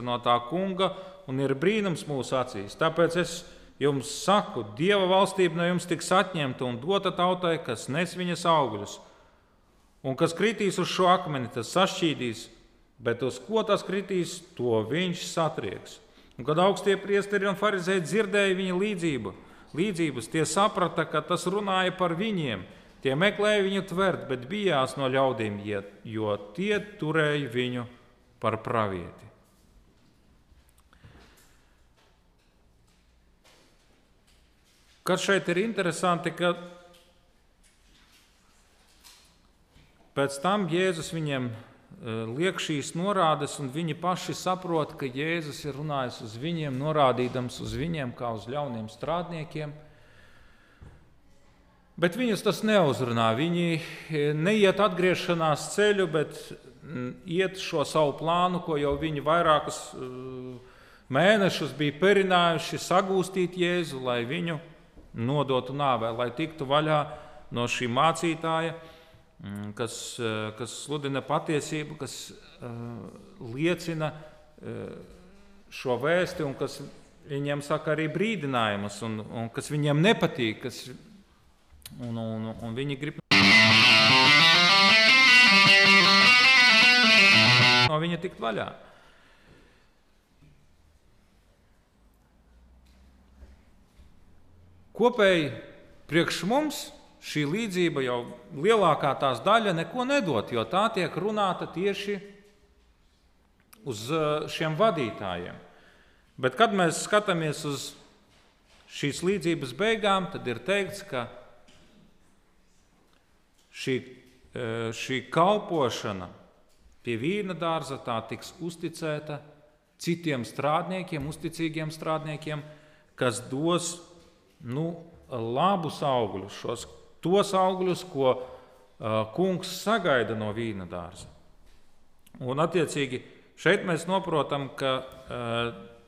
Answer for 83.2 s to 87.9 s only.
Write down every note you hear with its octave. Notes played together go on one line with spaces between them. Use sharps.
G2
G2
A2
A2
B2
A2
C3
D3
E3
F3
G3
A3
C4
B3
G3
G3
G3
F3
G3
A3
B3
C4
B3
A3
B3
A3
G3
A2
B2
B2